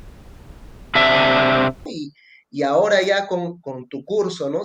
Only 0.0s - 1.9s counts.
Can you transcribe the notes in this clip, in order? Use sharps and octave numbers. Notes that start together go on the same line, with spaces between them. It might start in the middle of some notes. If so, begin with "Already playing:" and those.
C3 D4 E5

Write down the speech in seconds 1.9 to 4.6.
Y, y ahora ya con, con, tu curso, ¿no?